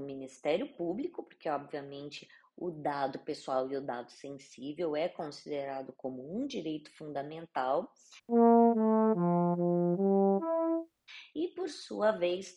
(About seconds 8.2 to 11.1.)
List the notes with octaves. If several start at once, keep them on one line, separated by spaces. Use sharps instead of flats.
A#3
A3
F3
F3
G3
E4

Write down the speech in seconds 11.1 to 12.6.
e, por sua vez,